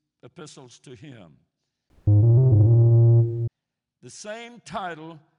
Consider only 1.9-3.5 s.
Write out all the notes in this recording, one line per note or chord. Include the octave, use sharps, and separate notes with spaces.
G#2
A#2
C3
G#2
A#2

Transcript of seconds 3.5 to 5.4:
The same title,